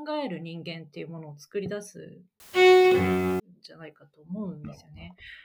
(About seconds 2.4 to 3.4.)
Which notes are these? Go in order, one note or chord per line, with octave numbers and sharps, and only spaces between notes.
F#4
F#2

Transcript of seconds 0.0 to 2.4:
える人間っていうものを作り出す